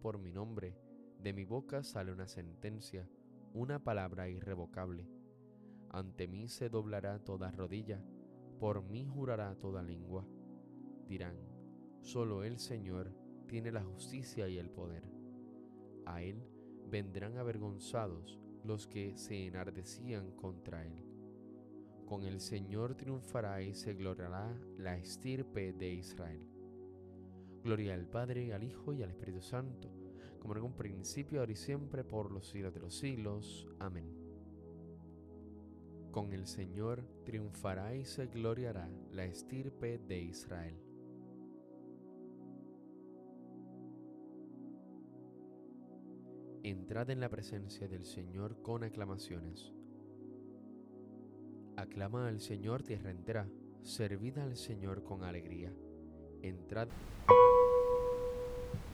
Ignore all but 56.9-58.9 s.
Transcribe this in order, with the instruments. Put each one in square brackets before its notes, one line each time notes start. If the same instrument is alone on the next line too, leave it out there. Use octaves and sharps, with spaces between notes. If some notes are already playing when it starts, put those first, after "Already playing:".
[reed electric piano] B4 B5 C#6